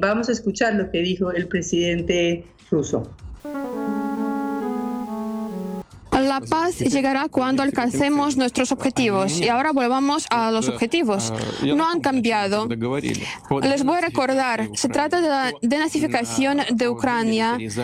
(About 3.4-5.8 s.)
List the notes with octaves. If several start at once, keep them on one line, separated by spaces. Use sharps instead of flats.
D4
C#4
B3
A3 C#4
G#3
A3
A3 C#4
B3 G#4
A3
F#3